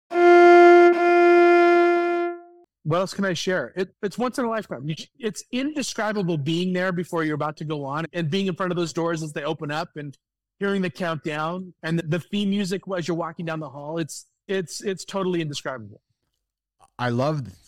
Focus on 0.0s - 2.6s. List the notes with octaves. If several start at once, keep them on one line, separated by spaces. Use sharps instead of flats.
F4
F4